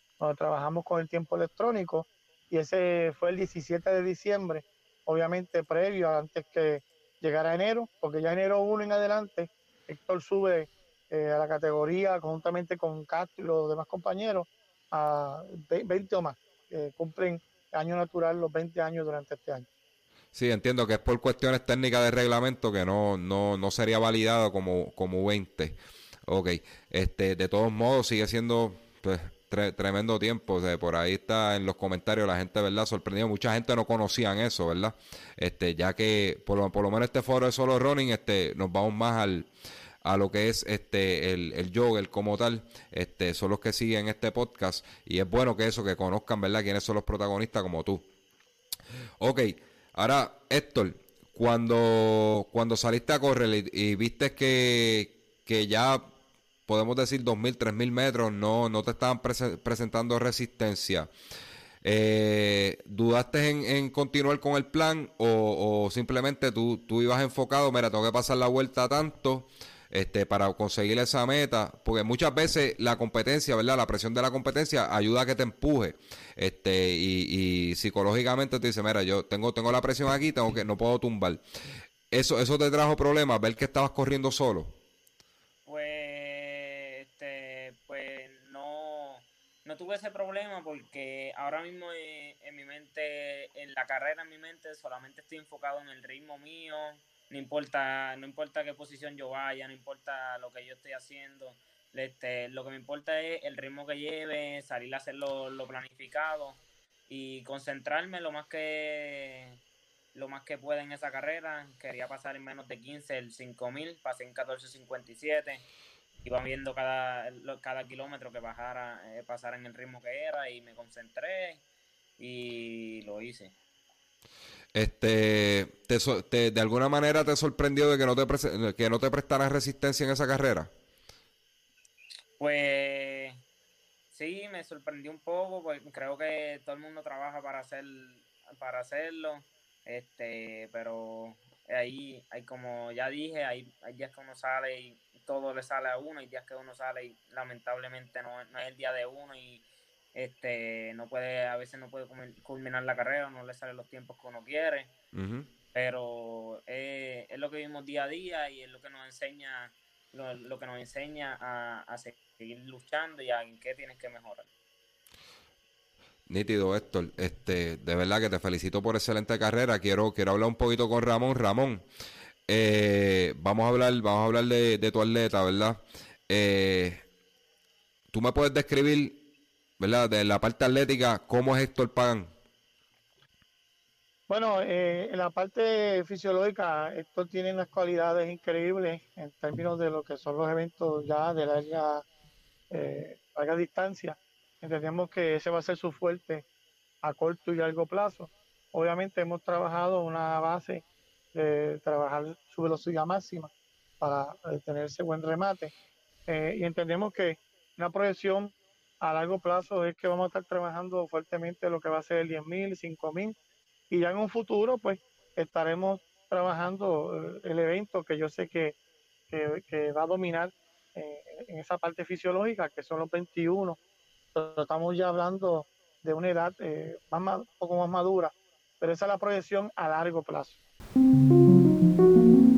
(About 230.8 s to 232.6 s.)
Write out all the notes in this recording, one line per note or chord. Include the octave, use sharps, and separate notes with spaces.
C4
C#3
F4
F#3
D#4
F3
F#4
A#3
C4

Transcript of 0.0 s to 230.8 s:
donde trabajamos con el tiempo electrónico, y ese fue el 17 de diciembre, obviamente previo, antes que llegara enero, porque ya enero 1 en adelante, Héctor sube eh, a la categoría conjuntamente con Castro y los demás compañeros a 20 o más, cumplen año natural los 20 años durante este año. Sí, entiendo que es por cuestiones técnicas de reglamento que no, no, no sería validado como, como 20. Ok, este, de todos modos sigue siendo pues, tremendo tiempo. por ahí está en los comentarios la gente, ¿verdad? Sorprendido. Mucha gente no conocían eso, ¿verdad? Este, ya que por lo, por lo menos este foro de solo running, este, nos vamos más al, a lo que es este el, el jogger como tal, este, son los que siguen este podcast y es bueno que eso, que conozcan, ¿verdad?, quiénes son los protagonistas como tú. Ok, ahora Héctor, cuando, cuando saliste a correr y, viste que, que, ya podemos decir 2.000, 3.000 metros, no, no te estaban presentando resistencia. Eh, ¿Dudaste en, en, continuar con el plan o, o simplemente tú, tú, ibas enfocado, mira, tengo que pasar la vuelta tanto este, para conseguir esa meta, porque muchas veces la competencia, ¿verdad? La presión de la competencia ayuda a que te empuje, este, y, psicológicamente te dice, mira, yo tengo, tengo la presión aquí, tengo que, no puedo tumbar. Eso, eso te trajo problemas, ver que estabas corriendo solo. Pues, este, pues no, no tuve ese problema porque ahora mismo en, en mi mente, en la carrera en mi mente, solamente estoy enfocado en el ritmo mío, no importa, no importa qué posición yo vaya, no importa lo que yo esté haciendo. Este, lo que me importa es el ritmo que lleve, salir a hacer lo, planificado y concentrarme lo más que lo más que pueda en esa carrera. Quería pasar en menos de 15 el 5000, pasé en 14.57. Iba viendo cada, cada kilómetro que bajara, eh, pasara en el ritmo que era y me concentré y lo hice. Este, te, ¿De alguna manera te sorprendió de que no te, que no te prestaras resistencia en esa carrera? Pues sí, me sorprendió un poco, porque creo que todo el mundo trabaja para hacer para hacerlo, este, pero ahí hay como ya dije, hay, hay días que uno sale y todo le sale a uno, hay días que uno sale y lamentablemente no, no es el día de uno y este no puede a veces no puede culminar la carrera no le salen los tiempos que uno quiere pero es lo que vivimos día a día y es lo que nos enseña lo, que nos enseña a, seguir luchando y a en qué tienes que mejorar Nítido, Héctor. Este, de verdad que te felicito por excelente carrera. Quiero, quiero hablar un poquito con Ramón. Ramón, eh, vamos a hablar, vamos a hablar de, tu atleta, ¿verdad? Eh, ¿Tú me puedes describir ¿verdad? De la parte atlética, ¿cómo es Héctor Pagan? Bueno, eh, en la parte fisiológica, Héctor tiene unas cualidades increíbles en términos de lo que son los eventos ya de larga, eh, larga distancia. Entendemos que ese va a ser su fuerte a corto y largo plazo. Obviamente hemos trabajado una base de trabajar su velocidad máxima para tener ese buen remate. eh, y entendemos que una proyección a largo plazo es que vamos a estar trabajando fuertemente lo que va a ser el 10.000, 5.000 y ya en un futuro pues estaremos trabajando eh, el evento que yo sé que, que, va a dominar eh, en esa parte fisiológica que son los 21 pero estamos ya hablando de una edad eh, más, un poco más madura pero esa es la proyección a largo plazo.